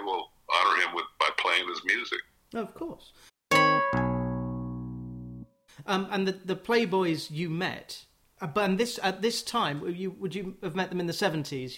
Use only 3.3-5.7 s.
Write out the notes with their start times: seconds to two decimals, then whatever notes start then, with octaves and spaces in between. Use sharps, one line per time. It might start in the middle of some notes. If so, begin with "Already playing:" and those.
3.51 D#3 C4 C#5 B5
3.93 B1 G#5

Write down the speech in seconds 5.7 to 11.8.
Um, and the, the Playboys you met, uh, but this at this time, you would you have met them in the seventies?